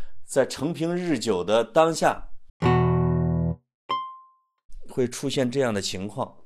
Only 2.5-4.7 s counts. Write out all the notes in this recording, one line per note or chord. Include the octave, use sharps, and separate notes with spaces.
E2 B2 F#4
C6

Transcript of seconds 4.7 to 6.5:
会出现这样的情况。